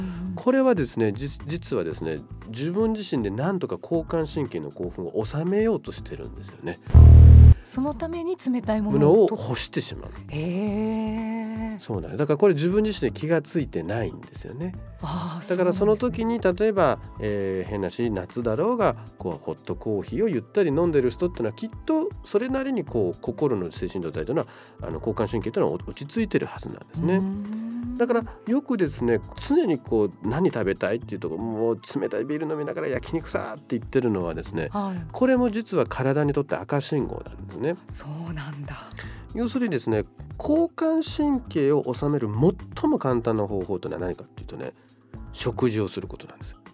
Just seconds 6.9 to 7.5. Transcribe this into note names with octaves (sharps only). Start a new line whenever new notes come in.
D#1